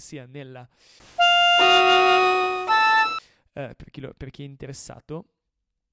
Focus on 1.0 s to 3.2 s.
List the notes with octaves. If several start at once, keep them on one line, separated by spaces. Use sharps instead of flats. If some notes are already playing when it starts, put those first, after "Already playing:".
F5
F#4 D#6
A5 E6